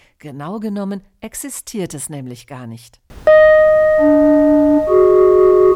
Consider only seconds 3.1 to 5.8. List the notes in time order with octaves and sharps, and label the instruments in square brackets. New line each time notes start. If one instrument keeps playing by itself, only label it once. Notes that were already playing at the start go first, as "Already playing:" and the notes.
[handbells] D#5
[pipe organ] D4
F#4 G#4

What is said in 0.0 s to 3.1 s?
Genau genommen existiert es nämlich gar nicht.